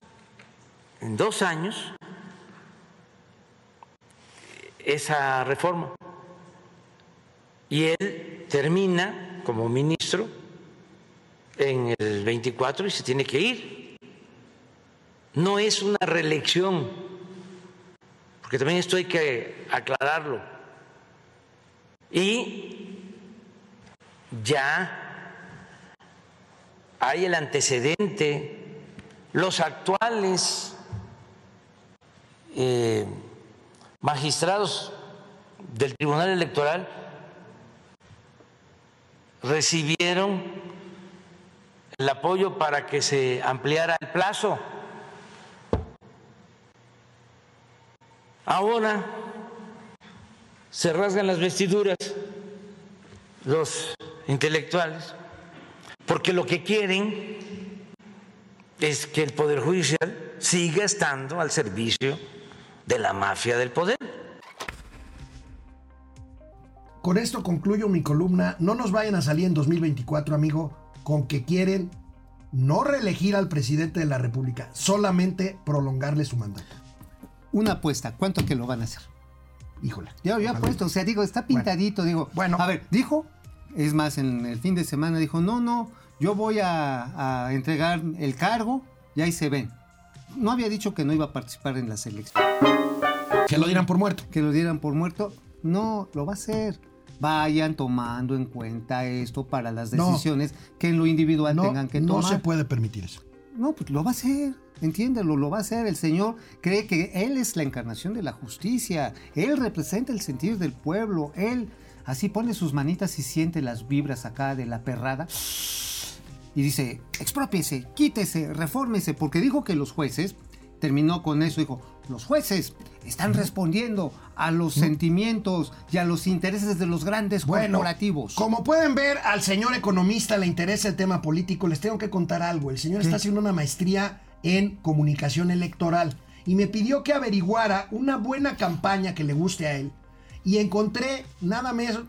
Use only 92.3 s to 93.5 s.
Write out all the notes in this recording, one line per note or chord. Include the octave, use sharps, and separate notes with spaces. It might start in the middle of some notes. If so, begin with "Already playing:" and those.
G4 D#5 F#5 B5 E6
C#4 D4 G#4 D#5 C6 D#6
D5 F#5
G4 G#4 D#5 G#5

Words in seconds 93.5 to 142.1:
Que lo dieran por muerto. Que lo dieran por muerto. No, lo va a hacer. Vayan tomando en cuenta esto para las No. decisiones que en lo individual No, tengan que no tomar. se puede permitir eso. No, pues lo va a hacer, entiéndelo, lo va a hacer. El Señor cree que Él es la encarnación de la justicia, Él representa el sentir del pueblo, Él así pone sus manitas y siente las vibras acá de la perrada y dice, expropiese, quítese, refórmese, porque dijo que los jueces, terminó con eso, dijo, los jueces están respondiendo a los sentimientos y a los intereses de los grandes Bueno, corporativos. como pueden ver, al señor economista le interesa el tema político. Les tengo que contar algo. El señor está haciendo una maestría en comunicación electoral y me pidió que averiguara una buena campaña que le guste a él. Y encontré nada más.